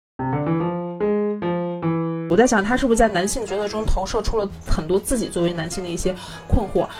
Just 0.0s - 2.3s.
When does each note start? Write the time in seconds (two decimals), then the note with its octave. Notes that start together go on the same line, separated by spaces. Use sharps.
0.19 C3
0.33 D3
0.46 E3
0.60 F3
1.00 G#3
1.42 F3
1.82 E3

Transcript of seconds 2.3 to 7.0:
我在想，他是不是在男性角色中投射出了很多自己作为男性的一些困惑？